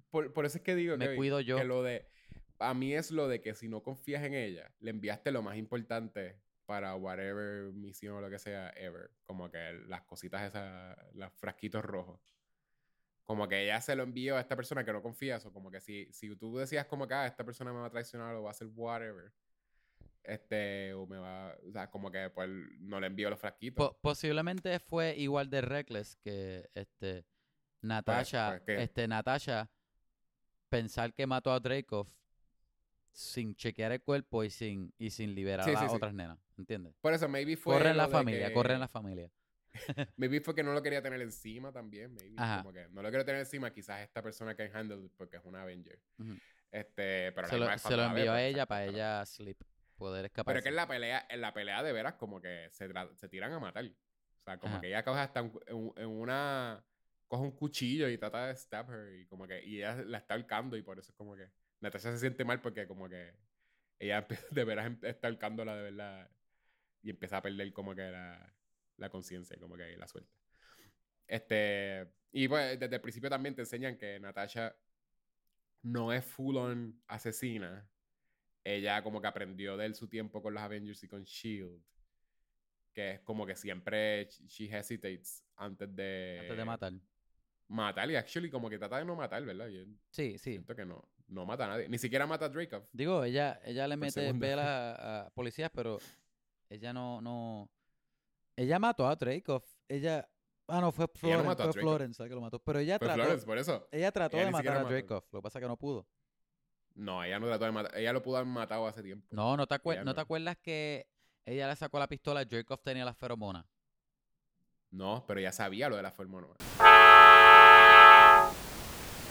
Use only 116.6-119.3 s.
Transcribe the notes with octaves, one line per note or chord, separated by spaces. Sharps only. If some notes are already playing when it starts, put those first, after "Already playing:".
F#3 A3 G#4 A4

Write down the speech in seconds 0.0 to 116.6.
Por, por eso es que digo Me Kevin, cuido yo. que lo de... A mí es lo de que si no confías en ella, le enviaste lo más importante para whatever misión o lo que sea ever. Como que las cositas esas, los frasquitos rojos. Como que ella se lo envió a esta persona que no confías. O como que si, si tú decías como que ah, esta persona me va a traicionar o va a hacer whatever. Este, o me va... O sea, como que pues no le envío los frasquitos. Po- posiblemente fue igual de reckless que este Natasha, pues, ¿qué? este Natasha pensar que mató a Dreykov sin chequear el cuerpo y sin y sin liberar Sí, a sí. otras nenas, ¿entiendes? Por eso, maybe fue... Corre en la familia, que- corre en la familia. Maybe fue que no lo quería tener encima también, maybe. Ajá. Como que no lo quiero tener encima, quizás esta persona que handle porque es una Avenger. Este, pero Se lo, se lo envió a pues, ella para ella sleep, poder escapar. Pero es que en la pelea, en la pelea de veras como que se, tiran a matar. O sea, como Ajá. que ella coge hasta un- en, en una coge un cuchillo y trata de stab her y como que y ella la está ahorcando y por eso es como que Natasha se siente mal porque como que ella de veras está ahorcándola de verdad y empieza a perder como que la, la conciencia, como que la suelta. Este, y pues desde el principio también te enseñan que Natasha no es full on asesina. Ella como que aprendió de él su tiempo con los Avengers y con Shield. Que es como que siempre she hesitates antes de... Antes de matar. Matar y actually como que trata de no matar, ¿verdad? sí, sí. Siento que no, no mata a nadie. Ni siquiera mata a Dreykov. Digo, ella, ella le mete velas a, policías, pero ella no, no... Ella mató a Dreykov. Ella... Ah, no, fue Florence, fue Florence que lo mató. Pero ella trató... Florence, por eso. Ella trató de matar a Dreykov. Lo que pasa es que no pudo. No, ella no trató de matar. Ella lo pudo haber matado hace tiempo. No, ¿no te, ¿no te acuerdas que ella le sacó la pistola, Dreykov tenía la feromona? No, pero ella sabía lo de la feromona.